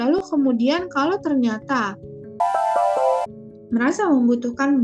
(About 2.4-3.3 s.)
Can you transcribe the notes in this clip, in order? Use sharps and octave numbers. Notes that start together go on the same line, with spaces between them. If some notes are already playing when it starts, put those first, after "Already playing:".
Already playing: F5 G5 A5 B5
E5 G5
D5 F5
C5 E5